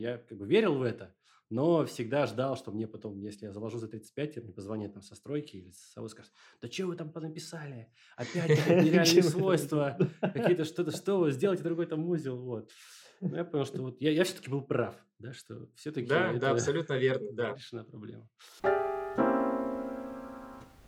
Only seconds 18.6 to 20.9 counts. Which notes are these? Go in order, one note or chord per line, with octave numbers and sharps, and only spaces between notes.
G4 G#4 D5 E5 F6 A6
A#3 C4 C#4 E4 G4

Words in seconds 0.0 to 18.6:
Я как бы верил в это, но всегда ждал, что мне потом, если я заложу за 35, мне позвонят там со стройки или со САУ скажут, да что вы там написали? Опять нереальные свойства, какие-то что-то, что вы, сделайте другой там узел, вот. Ну, я понял, что вот я, я все-таки был прав, да, что все-таки Да, да, абсолютно верно, да. решена проблема.